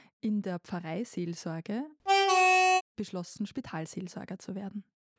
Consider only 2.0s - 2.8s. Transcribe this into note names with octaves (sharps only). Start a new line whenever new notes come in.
G4
F#4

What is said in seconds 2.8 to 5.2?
beschlossen, Spitalseelsorger zu werden?